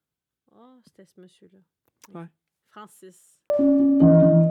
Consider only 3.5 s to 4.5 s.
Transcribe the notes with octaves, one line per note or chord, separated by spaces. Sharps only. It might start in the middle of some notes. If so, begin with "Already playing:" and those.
Already playing: D5
C#4
C#4
E3 D#5
E3